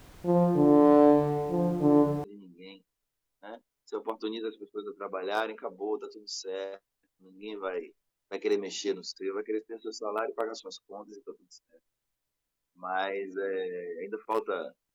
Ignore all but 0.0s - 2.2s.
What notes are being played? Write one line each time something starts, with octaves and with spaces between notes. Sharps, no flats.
F3
D3
F3
D3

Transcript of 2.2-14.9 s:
de ninguém. Né? Você oportuniza as pessoas a trabalharem, acabou, tá tudo certo. Ninguém vai, vai querer mexer no seu, vai querer ter seu salário pagar suas contas e tá tudo certo. Mas é, ainda falta